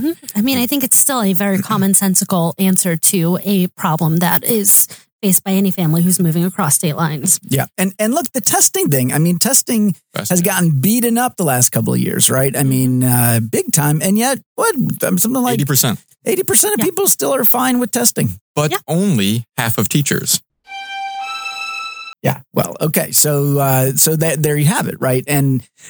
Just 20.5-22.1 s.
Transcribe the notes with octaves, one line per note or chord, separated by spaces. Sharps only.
G5
E6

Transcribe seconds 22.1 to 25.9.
Yeah. Well, okay. So uh, so that there you have it, right? And